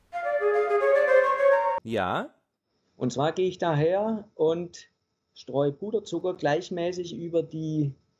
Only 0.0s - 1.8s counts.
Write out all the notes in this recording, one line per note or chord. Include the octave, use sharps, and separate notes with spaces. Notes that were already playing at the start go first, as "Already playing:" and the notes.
F5
D5
G#4
F5
G#4
C#5
D5
C5
C#6
C#5
A#5